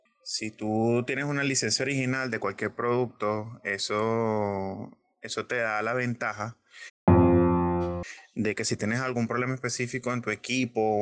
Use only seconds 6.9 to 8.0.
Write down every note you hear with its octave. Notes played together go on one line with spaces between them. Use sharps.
F2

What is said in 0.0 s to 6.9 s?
Si tú tienes una licencia original de cualquier producto, eso, eso te da la ventaja